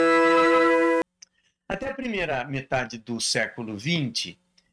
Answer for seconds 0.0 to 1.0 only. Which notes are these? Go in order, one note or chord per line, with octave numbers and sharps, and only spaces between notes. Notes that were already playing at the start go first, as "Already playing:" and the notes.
Already playing: E4 B4 E6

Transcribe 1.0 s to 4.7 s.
Até a primeira metade do século XX, uh,